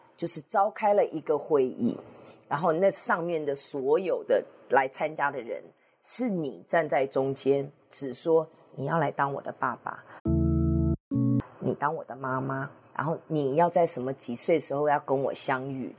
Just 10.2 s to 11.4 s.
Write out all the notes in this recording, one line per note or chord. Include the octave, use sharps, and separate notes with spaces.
D#2 C#3 E3 A3 E4
B2 A3 C#4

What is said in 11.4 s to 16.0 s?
你当我的妈妈，然后你要在什么几岁时候要跟我相遇？